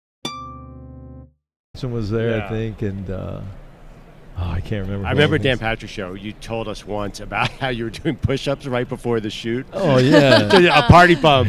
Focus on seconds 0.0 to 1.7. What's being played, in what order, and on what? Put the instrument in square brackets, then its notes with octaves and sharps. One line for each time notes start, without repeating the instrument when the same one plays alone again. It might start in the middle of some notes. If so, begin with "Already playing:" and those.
[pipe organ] D2 B2 C4 [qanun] D6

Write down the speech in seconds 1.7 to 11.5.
Sorensen was there, Yeah. I think, and uh, oh, I can't remember. I remember Dan was- Patrick show. You told us once about how you were doing push-ups right before the shoot. Oh yeah. a party pump.